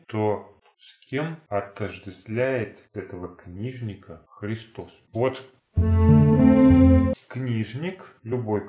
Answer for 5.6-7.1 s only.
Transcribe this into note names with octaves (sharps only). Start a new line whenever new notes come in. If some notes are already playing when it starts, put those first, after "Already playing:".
F2 A3
D3
A3 C4
F2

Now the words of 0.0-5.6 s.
то с кем отождествляет этого книжника Христос. Вот